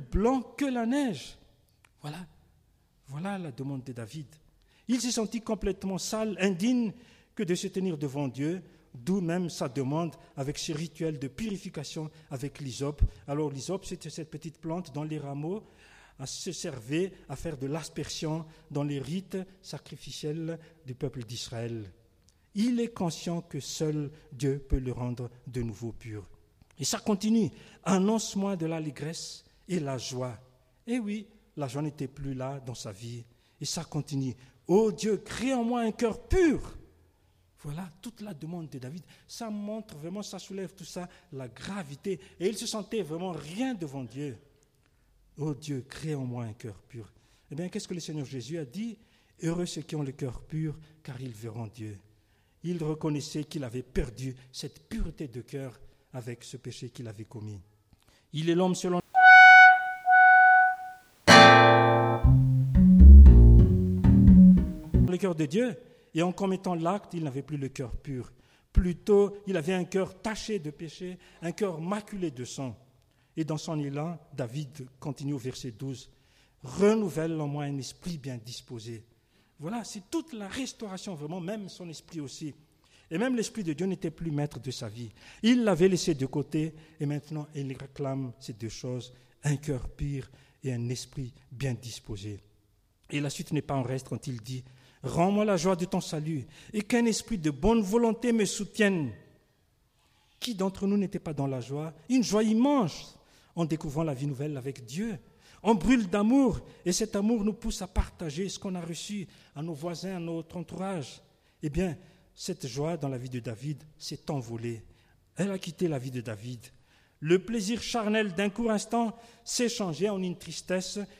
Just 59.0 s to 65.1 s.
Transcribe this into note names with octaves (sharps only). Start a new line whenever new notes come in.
F#5
F#5
A#2 A3 C4 D5 G#5
C3
F#3
C#2
A#1
F#2
D#1
F#3
D#3
B1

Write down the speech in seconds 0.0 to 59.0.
blanc que la neige. Voilà, voilà la demande de David. Il s'est senti complètement sale, indigne que de se tenir devant Dieu, d'où même sa demande avec ce rituel de purification avec l'hysope. Alors l'hysope, c'était cette petite plante dans les rameaux à se servait à faire de l'aspersion dans les rites sacrificiels du peuple d'Israël. Il est conscient que seul Dieu peut le rendre de nouveau pur. Et ça continue. Annonce-moi de l'allégresse et la joie. Et oui, la joie n'était plus là dans sa vie. Et ça continue. Oh Dieu, crée en moi un cœur pur. Voilà toute la demande de David. Ça montre vraiment, ça soulève tout ça, la gravité. Et il se sentait vraiment rien devant Dieu. Oh Dieu, crée en moi un cœur pur. Eh bien, qu'est-ce que le Seigneur Jésus a dit? Heureux ceux qui ont le cœur pur, car ils verront Dieu. Il reconnaissait qu'il avait perdu cette pureté de cœur avec ce péché qu'il avait commis. Il est l'homme selon